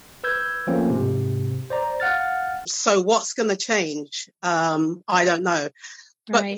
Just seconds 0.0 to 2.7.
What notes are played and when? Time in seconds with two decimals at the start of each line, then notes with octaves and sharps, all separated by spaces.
0.24 B4 E6 G6 G#6
0.67 F3 A3 A#3 C4 C#4 F4
0.90 G#2 C3
1.70 C5 D5 A#5
2.00 F5 F#5 F6 A6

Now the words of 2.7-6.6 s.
so what's going to change? Um, I don't know. But right.